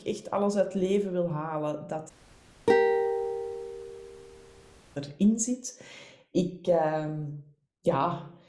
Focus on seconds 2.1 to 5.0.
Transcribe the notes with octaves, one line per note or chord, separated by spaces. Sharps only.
G4 A#4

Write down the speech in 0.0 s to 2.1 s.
echt alles uit leven wil halen dat